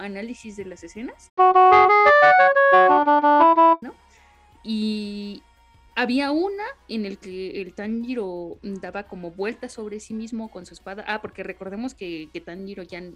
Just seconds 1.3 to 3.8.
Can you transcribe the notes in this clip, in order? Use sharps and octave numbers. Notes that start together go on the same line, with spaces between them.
F#4
F#4
G#4
G#4
D5
F#5
C#5
C#5
F#4
D4
D4
D4
E4
E4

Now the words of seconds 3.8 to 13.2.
¿no? Y había una en el que el Tanjiro daba como vueltas sobre sí mismo con su espada. Ah, porque recordemos que, que, Tanjiro ya